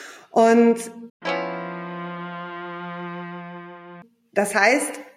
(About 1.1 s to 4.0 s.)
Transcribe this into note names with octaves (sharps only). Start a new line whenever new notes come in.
F3 B3 C#4 E4